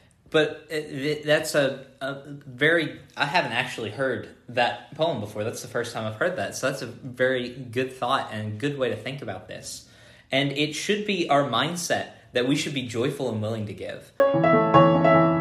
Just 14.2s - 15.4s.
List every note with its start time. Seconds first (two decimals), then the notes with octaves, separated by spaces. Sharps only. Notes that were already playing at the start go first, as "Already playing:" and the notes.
Already playing: C#4 C#5
14.34 E3
14.44 E5
14.53 A3
14.74 E3 C#5
14.95 C#4
15.04 E5
15.14 E3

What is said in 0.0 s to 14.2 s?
But that's a, a very, I haven't actually heard that poem before. That's the first time I've heard that. So that's a very good thought and good way to think about this. And it should be our mindset that we should be joyful and willing to give.